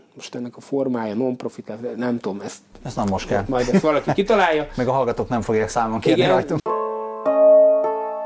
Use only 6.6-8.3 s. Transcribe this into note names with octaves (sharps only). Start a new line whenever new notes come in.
A3 C5 C#5
C#4 D#5
A4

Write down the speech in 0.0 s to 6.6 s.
most ennek a formája non-profit, nem tudom, ezt, ezt nem most kell. Majd ezt valaki kitalálja. Meg a hallgatók nem fogják számon kérni Igen, rajtunk.